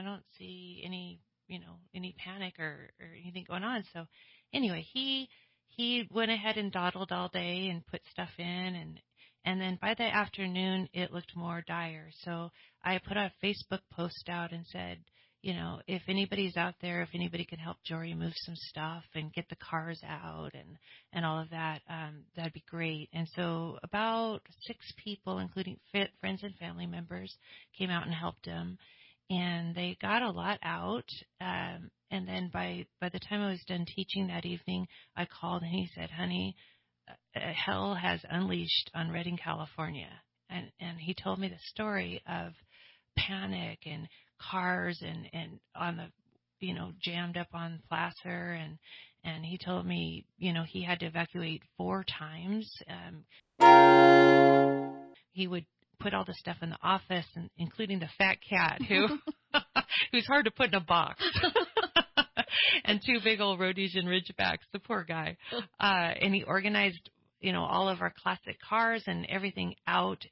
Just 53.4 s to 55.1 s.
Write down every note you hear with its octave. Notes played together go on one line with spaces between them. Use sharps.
C#3 F4 A#4 G5